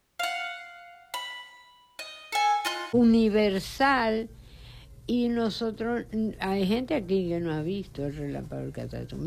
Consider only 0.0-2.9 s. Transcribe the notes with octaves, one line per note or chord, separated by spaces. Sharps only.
F5 F#5
B5
D#5
A4 G#5
F4 D#5 F#6